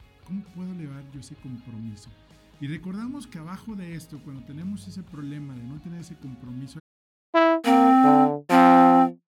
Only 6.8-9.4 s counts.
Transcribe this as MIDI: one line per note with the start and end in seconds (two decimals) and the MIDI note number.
7.34 7.55 64
7.65 7.90 58
7.65 8.24 60
8.04 8.35 50
8.50 9.09 53
8.50 9.04 60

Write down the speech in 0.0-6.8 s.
¿Cómo puedo elevar yo ese compromiso? Y recordamos que abajo de esto, cuando tenemos ese problema de no tener ese compromiso,